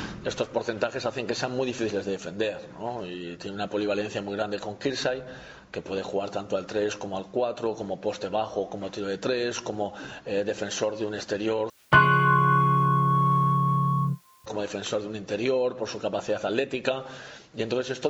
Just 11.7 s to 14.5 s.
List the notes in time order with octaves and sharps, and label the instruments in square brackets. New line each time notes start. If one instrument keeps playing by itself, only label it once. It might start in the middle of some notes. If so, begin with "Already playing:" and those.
[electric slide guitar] C#3 F3 G#4 [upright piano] C6 F#6 [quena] C#6